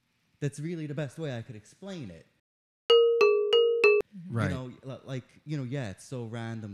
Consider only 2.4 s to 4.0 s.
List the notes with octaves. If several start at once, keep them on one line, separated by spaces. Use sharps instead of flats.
A#4
G#4
A#4
G#4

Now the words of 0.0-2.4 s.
That's really the best way I could explain it.